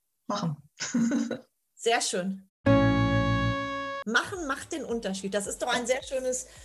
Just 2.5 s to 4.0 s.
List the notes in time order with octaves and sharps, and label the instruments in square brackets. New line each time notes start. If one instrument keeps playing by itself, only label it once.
[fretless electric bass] A#1 A2 [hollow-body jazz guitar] C#4 [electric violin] C#5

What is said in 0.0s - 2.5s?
machen. Sehr schön.